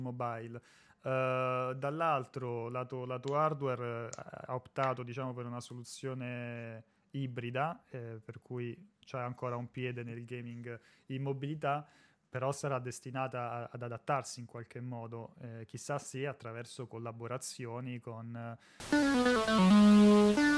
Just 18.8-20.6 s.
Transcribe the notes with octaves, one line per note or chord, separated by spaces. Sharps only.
D4
C#4
B3
B3
A3
A3
F#3
G#3
D4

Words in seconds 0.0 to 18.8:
mobile, uh, dall'altro lato, lato hardware uh, ha optato diciamo, per una soluzione ibrida, eh, per cui c'è ancora un piede nel gaming in mobilità però sarà destinata a, ad adattarsi in qualche modo, eh, chissà se attraverso collaborazioni con,